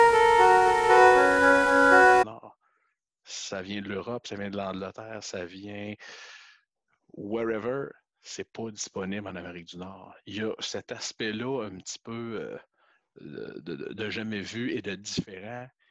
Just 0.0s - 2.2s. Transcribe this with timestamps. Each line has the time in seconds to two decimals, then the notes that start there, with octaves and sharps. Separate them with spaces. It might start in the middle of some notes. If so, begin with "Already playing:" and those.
Already playing: A#4
0.13 A4
0.39 F#4
0.65 A4
0.89 F#4 B4
1.15 C#4
1.41 C#4
1.66 C#4
1.91 F#4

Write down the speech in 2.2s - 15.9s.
Nord. Ça vient de l'Europe, ça vient de l'Angleterre, ça vient wherever, c'est pas disponible en Amérique du Nord. Il y a cet aspect-là un petit peu euh, de, jamais vu et de différent